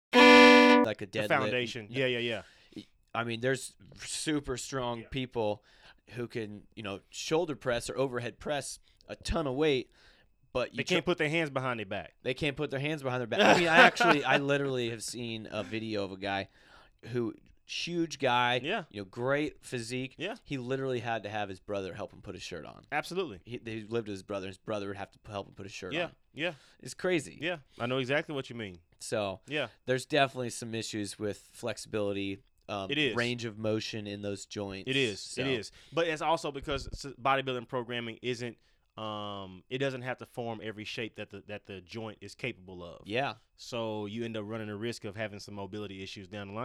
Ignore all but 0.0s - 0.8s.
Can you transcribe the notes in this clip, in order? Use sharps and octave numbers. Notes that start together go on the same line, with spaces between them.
B3 D4